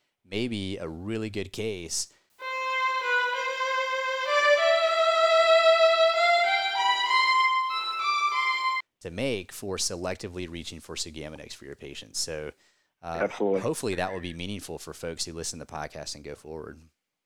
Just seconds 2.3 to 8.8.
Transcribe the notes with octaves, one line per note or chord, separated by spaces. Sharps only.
C5
B4
C5
D5
E5
F5
G5
B5
C6
E6
D6
C6